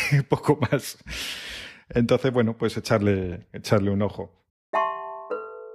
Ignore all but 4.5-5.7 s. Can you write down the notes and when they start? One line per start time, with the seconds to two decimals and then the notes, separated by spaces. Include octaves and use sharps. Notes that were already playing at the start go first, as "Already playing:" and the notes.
4.73 G4 E5 F#5 A5 C6 C#6
5.30 A4 B4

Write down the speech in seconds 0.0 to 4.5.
poco más. Entonces, bueno, pues echarle, echarle un ojo.